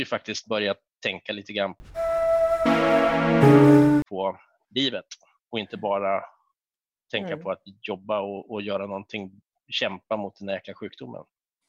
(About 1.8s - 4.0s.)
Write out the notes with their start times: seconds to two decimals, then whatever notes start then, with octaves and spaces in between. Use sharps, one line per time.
1.96 E5
2.65 E3 A#3 C#4
3.42 C#3 D4 G#4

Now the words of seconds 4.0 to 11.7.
på livet och inte bara tänka mm. på att jobba och, och göra någonting, kämpa mot den här jäkla sjukdomen.